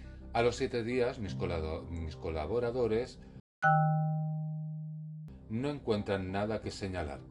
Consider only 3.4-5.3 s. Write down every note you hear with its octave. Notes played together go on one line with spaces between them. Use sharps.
D#3 G5 E6 F#6